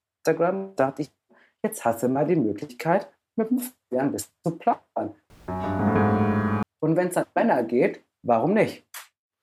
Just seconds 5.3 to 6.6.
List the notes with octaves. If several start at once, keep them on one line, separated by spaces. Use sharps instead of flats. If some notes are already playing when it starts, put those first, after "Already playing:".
F#2
G2
G#2
A2
G#2